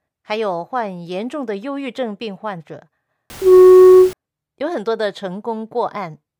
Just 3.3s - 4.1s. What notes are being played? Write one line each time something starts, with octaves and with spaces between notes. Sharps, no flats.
F#4